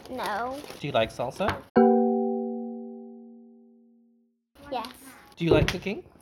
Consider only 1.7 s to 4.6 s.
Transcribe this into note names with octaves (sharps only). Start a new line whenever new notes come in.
A#3 G4 B4 F#5 G5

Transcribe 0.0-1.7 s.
No. Do you like salsa?